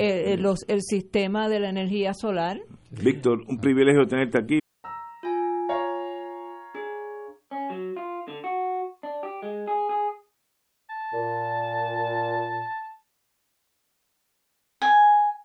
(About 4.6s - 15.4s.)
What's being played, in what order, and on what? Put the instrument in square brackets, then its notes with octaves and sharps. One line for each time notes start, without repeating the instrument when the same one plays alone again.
[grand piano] A#5 E6
[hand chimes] F4 G#5
[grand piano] C#5 F5 A#5
[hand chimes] D4 G#4
[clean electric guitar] C#4
F#3
F4
D3
F#4
D4
G4
G#3
G#4
G#4
[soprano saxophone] A5
[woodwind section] A#2
[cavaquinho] G#5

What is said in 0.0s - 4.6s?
eh, eh, los, el sistema de la energía solar. Víctor, un privilegio tenerte aquí.